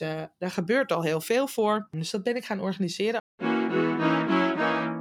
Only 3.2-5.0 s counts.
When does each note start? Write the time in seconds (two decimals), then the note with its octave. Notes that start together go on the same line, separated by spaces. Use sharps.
3.41 E3 A#3 C#4 F#4
3.70 E3 G#3 B3 F#4
4.00 E3 A#3 C#4 D#4
4.28 F#3 C#4 E4
4.57 E3 A#3 C#4 D#4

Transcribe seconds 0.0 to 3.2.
uh, daar gebeurt al heel veel voor. Dus dat ben ik gaan organiseren.